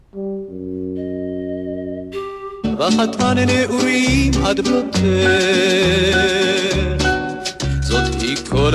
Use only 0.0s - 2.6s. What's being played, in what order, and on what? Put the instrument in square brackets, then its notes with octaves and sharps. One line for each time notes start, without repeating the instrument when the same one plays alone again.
[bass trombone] G3
F#2
[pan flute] D#5
G4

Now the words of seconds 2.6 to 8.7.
וחתן נעורים עד בלותך. זאת היא כל